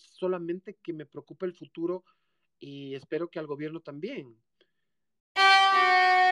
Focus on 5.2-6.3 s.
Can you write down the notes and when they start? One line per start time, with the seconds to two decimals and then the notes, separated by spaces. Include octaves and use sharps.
5.37 G4
5.74 F#4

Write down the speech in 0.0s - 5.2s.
solamente que me preocupa el futuro y espero que al gobierno también.